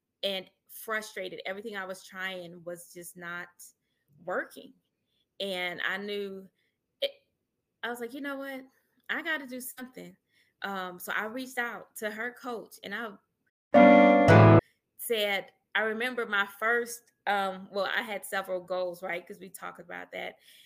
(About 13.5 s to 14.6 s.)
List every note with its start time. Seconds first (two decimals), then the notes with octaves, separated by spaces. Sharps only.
13.74 G3 B3 C#4 D4 D5 F5
14.28 D2 A2 E3 G#3 E5 A#5